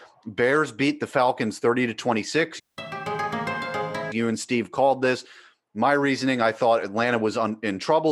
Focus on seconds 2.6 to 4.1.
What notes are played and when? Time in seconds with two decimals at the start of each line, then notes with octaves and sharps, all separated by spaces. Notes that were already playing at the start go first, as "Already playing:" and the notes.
2.78 E5
2.92 G4
3.06 G#3
3.19 G#4
3.32 A#3
3.47 C5
3.62 F5
3.74 G#3
3.94 E4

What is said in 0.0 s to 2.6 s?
Bears beat the Falcons 30 to 26.